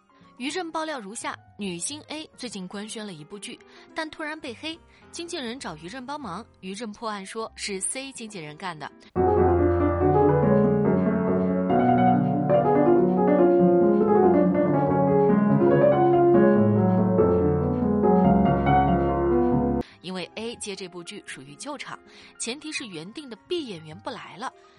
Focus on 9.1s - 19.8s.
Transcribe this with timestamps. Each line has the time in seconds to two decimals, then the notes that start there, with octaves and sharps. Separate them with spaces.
9.16 F2 F#4
9.27 G#4
9.37 F2 F#4
9.48 F4
9.59 D4
9.80 D4
10.00 D3 F#4
10.14 G#4
10.21 D3
10.29 B4
10.42 G#3 C#5
10.64 G#3
10.85 F#2
11.06 A3
11.27 F#2
11.48 C#4
11.69 B2 F5
11.79 F#5
11.88 F#3 F5
11.98 F#5
12.07 F5
12.12 D3
12.33 D3
12.50 D5
12.54 B3 F5
12.64 G#4
12.74 B3 D4
12.86 F4
12.96 F#3 F#4
13.17 C#4 G#4
13.28 D4
13.38 C#4 F4
13.59 F3
13.81 G#3
14.01 G#3 A4
14.08 G#4
14.15 F#4
14.22 F#2 F4
14.34 D4
14.44 F3
14.55 D4
14.65 D3 D4
14.74 C#4
14.87 F#2 C#4
15.07 G#4
15.29 G#3
15.50 C#3
15.60 F4
15.66 B4
15.71 C#3 C#5
15.81 D5
15.92 F4 F#5
16.13 F4 F5
16.34 G#3 C#5
16.56 A2
16.76 F#3
16.98 A3
17.18 F2 A4
17.40 D3
17.60 B3
17.82 G#3
18.03 F#3 G#4
18.24 C#2 F5
18.45 C#2 F5
18.66 C#3 F#5
18.88 F3 F5
19.09 F4
19.30 B3
19.51 C#2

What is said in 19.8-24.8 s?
因为 A 接这部剧属于救场，前提是原定的 B 演员不来了。